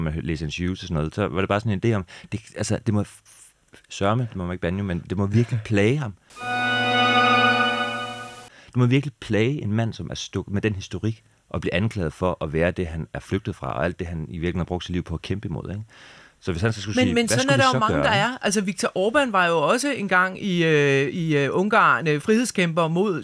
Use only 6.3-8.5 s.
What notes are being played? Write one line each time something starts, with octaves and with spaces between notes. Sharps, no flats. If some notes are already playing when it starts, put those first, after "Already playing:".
A#2 B3 F#5 D#6 F#6